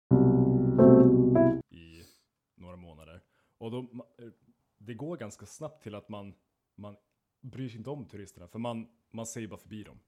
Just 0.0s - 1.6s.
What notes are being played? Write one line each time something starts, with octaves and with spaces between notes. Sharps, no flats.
C2 B2 F#3
C2 B2 F#3 A3 C4
E4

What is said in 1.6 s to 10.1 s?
i några månader. Och då, eh, det går ganska snabbt till att man, man bryr sig inte om turisterna, för man, man ju bara förbi dem.